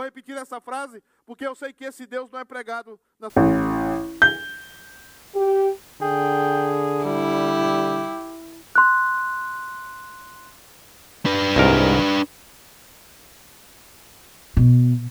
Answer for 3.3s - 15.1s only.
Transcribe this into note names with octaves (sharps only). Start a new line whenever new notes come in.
A1
G6
G4
D3 G#4 G5
G3 E4 G4
C6 F#6
D4 B4
C2 G#2 A#4
B2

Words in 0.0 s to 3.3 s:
repetir essa frase porque eu sei que esse Deus não é pregado na